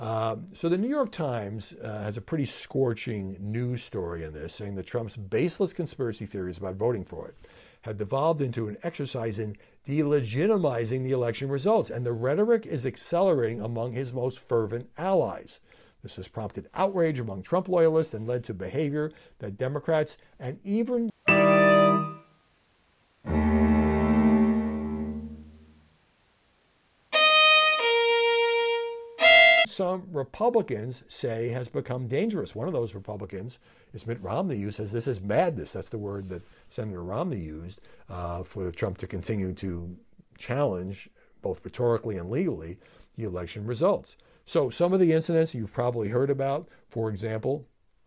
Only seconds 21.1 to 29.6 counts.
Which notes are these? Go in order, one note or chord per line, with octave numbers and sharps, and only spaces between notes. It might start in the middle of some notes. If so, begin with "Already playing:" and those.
D#3 G3 E4 D5 D#6 E7
D#2 A3
D#5
A#4
E5 F5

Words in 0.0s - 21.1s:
Um, so the New York Times uh, has a pretty scorching news story in this, saying that Trump's baseless conspiracy theories about voting for it had devolved into an exercise in delegitimizing the election results, and the rhetoric is accelerating among his most fervent allies. This has prompted outrage among Trump loyalists and led to behavior that Democrats and even